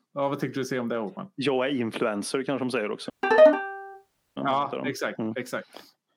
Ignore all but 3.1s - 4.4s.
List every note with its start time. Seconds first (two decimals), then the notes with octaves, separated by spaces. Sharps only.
3.23 G4
3.31 A4
3.38 D#5
3.45 D4
3.53 G4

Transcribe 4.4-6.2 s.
Ja, exakt. Mm. exakt.